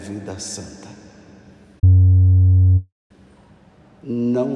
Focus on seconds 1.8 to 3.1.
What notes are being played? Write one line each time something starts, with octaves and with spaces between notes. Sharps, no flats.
F#2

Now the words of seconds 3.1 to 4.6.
Não